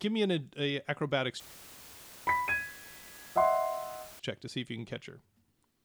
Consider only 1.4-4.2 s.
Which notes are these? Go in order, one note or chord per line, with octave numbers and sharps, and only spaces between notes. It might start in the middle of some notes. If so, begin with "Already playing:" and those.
B5 B6
G#6 D#7
D#5 E5 F#5 C6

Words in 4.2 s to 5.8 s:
check to see if you can catch her.